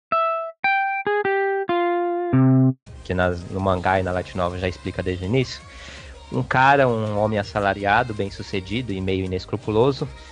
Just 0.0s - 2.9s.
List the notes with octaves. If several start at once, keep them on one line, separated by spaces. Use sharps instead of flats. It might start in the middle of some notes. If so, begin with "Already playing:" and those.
E5
G5
G#4
G4
F4
C3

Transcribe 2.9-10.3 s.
que nas- no mangá e na light novel já explica desde o início. Um cara, um homem assalariado, bem sucedido e meio inescrupuloso,